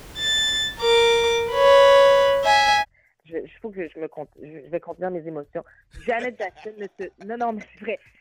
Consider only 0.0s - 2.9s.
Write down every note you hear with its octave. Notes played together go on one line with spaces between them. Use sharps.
A6
A#4 D6
B4 C#5
E5 G#5